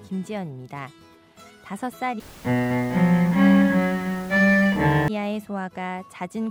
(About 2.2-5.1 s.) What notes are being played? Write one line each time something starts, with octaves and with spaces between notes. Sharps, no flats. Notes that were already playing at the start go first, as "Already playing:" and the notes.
B2
F3 F#3
G3 C#4
F#3
G3 D5
D#2 D3